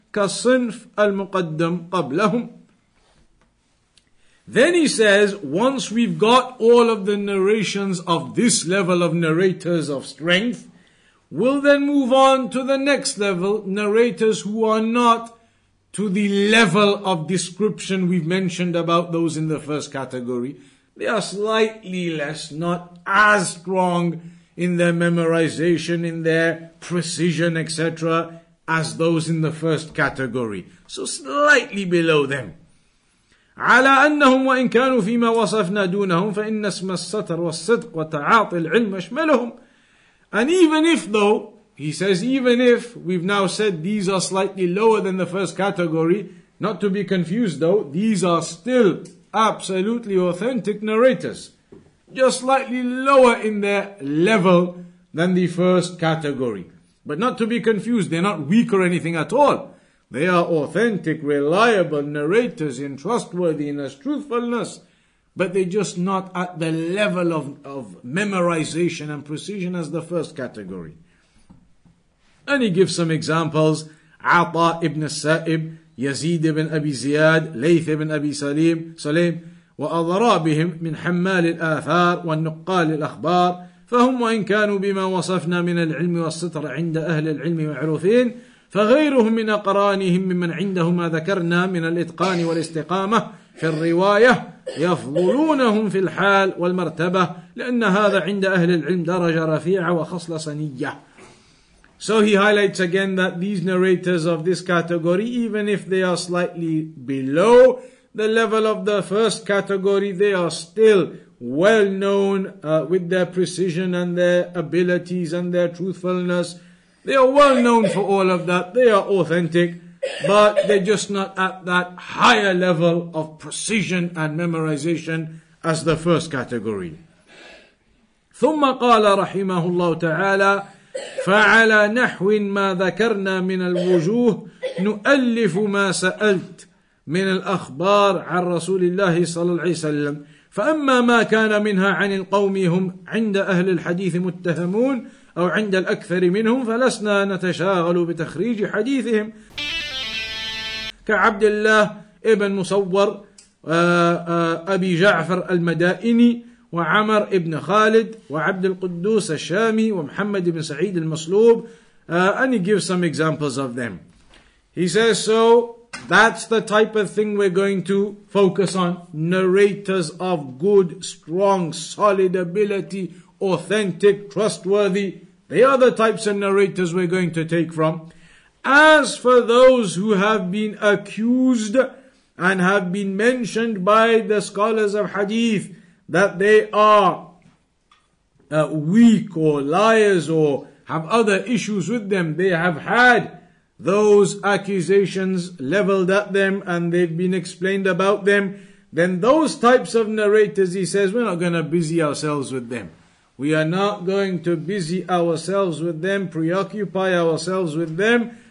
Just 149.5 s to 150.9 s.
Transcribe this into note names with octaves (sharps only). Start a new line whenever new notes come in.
D4
E4
D4
C4
A3
A3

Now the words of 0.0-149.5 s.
كالصنف المقدم قبلهم Then he says, once we've got all of the narrations of this level of narrators of strength, we'll then move on to the next level, narrators who are not to the level of description we've mentioned about those in the first category. They are slightly less, not as strong in their memorization, in their precision, etc., as those in the first category. So slightly below them. على أنهم وإن كانوا فيما وصفنا دونهم فإن اسم الستر والصدق وتعاطي العلم أشملهم and even if though he says even if we've now said these are slightly lower than the first category not to be confused though these are still absolutely authentic narrators just slightly lower in their level than the first category but not to be confused they're not weak or anything at all they are authentic, reliable narrators in trustworthiness, truthfulness, but they're just not at the level of, of memorization and precision as the first category. And he gives some examples. عطاء ibn السائب يزيد بن أبي زياد ليث بن أبي سليم سليم وأضرابهم من حمال الآثار والنقال الأخبار فهم وإن كانوا بما وصفنا من العلم والستر عند أهل العلم معروفين فغيرهم من أقرانهم ممن عنده ما ذكرنا من الإتقان والاستقامة في الرواية يفضلونهم في الحال والمرتبة لأن هذا عند أهل العلم درجة رفيعة وخصلة صنية. So he highlights again that these narrators of this category, even if they are slightly below the level of the first category, they are still well known uh, with their precision and their abilities and their truthfulness They are well known for all of that. They are authentic, but they're just not at that higher level of precision and memorization as the first category. ثم قال رحمه الله تعالى فعلى نحو ما ذكرنا من الوجوه نؤلف ما سألت من الأخبار عن رسول الله صلى الله عليه وسلم فأما ما كان منها عن القوم هم عند أهل الحديث متهمون أو عند الأكثر منهم فلسنا نتشاغل بتخريج حديثهم